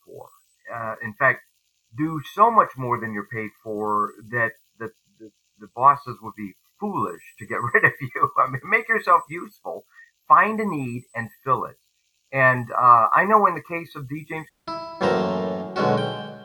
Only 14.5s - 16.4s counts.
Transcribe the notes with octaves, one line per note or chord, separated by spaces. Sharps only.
E4
F#2 A2 E3 A#3 C5 A#5
B1 D3 G#3 C#4 F#4
G5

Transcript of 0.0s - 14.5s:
for. Uh, in fact, do so much more than you're paid for that the, the, the bosses would be foolish to get rid of you. I mean, make yourself useful, find a need and fill it. And uh, I know in the case of D. James